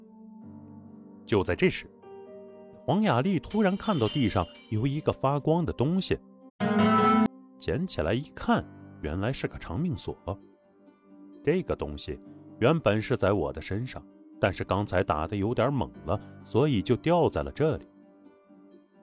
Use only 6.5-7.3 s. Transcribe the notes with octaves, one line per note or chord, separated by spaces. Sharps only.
G#3 A#3
A3 B3
A3 B3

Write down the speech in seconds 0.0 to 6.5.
就在这时，黄雅丽突然看到地上有一个发光的东西。